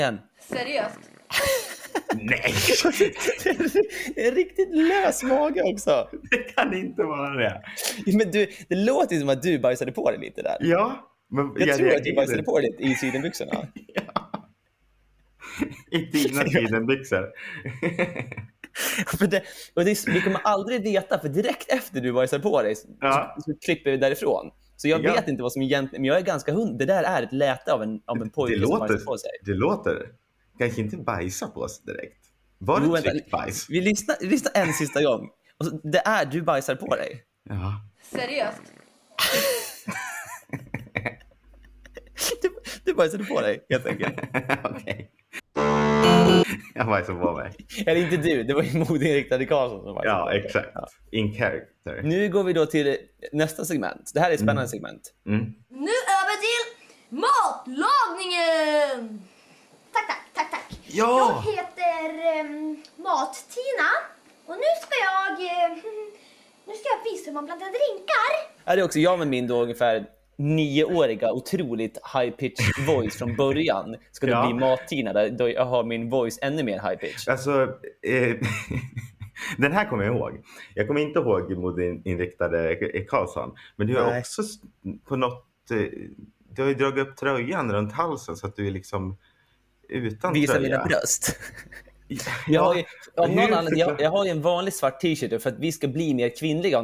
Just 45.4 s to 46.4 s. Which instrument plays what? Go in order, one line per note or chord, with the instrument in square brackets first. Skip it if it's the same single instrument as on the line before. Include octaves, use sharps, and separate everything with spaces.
[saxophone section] D2
[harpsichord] F2 F3
A1 F2 F#3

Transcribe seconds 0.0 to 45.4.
igen. Seriöst? Nej, Det är en riktigt lös mage också. det kan inte vara det. Men du, det låter som att du bajsade på dig lite där. Ja, men Jag, tror att du reagerade bajsade på dig lite i sidenbyxorna. I dina sidenbyxor. För det, och det, vi kommer aldrig veta, för direkt efter du bajsar på dig så, Ja. så, så klipper vi därifrån. Så jag Ja. vet inte vad som egentligen... Men jag är ganska hund. Det där är ett läte av en, av en Det pojke som låter, bajsar på sig. det låter... Kanske inte bajsa på sig direkt. Var det tryckt bajs? Vi lyssnar, vi lyssnar en sista gång. Och så, det är du bajsar på dig. Ja. Seriöst? Du, du bajsade på dig, helt enkelt. Okej.